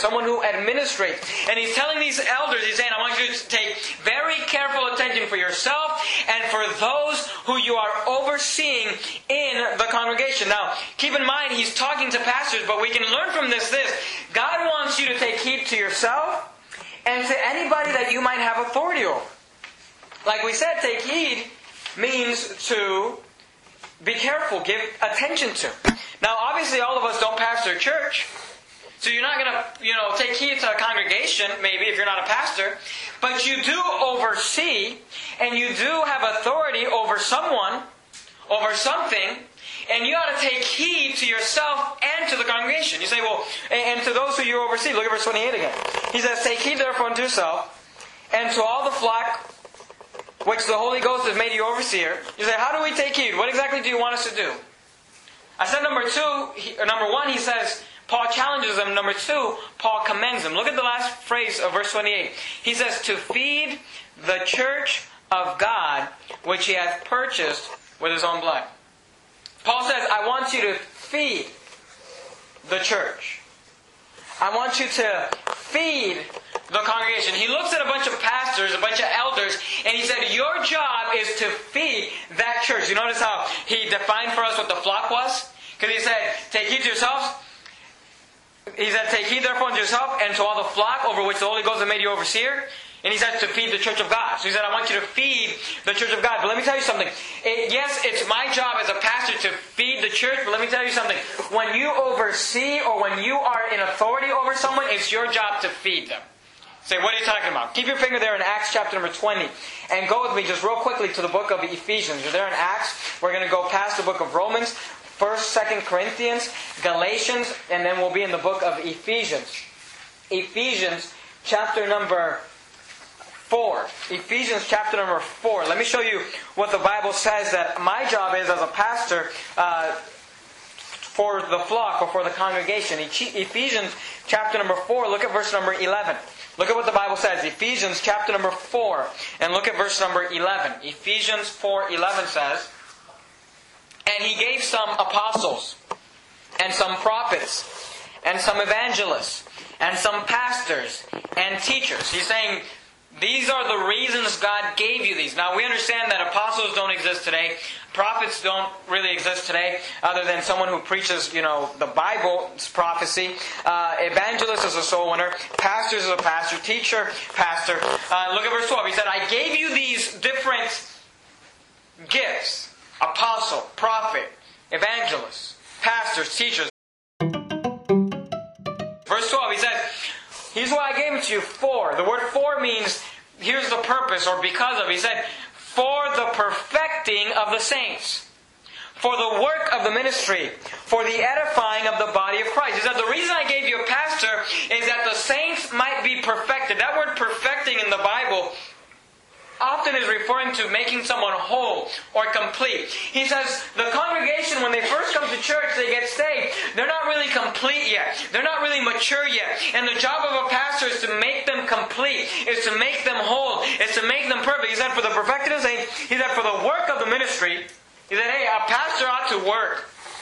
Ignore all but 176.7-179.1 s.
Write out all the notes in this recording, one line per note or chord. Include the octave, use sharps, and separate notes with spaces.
E3
D4
D#4
B3
G3
C#4
E5
D5
D#5